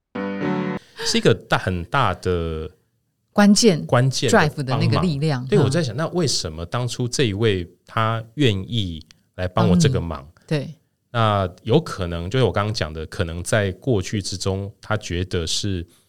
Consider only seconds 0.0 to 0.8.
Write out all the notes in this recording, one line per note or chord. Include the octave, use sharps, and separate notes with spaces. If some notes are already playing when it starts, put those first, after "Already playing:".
G2 B3
D3 F#3 A3